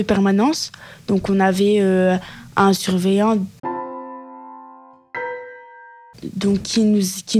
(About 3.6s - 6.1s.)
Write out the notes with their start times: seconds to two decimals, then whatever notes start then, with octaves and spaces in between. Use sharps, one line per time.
3.63 C4 F4 A5 B5
5.15 B4 A#5 G6 B6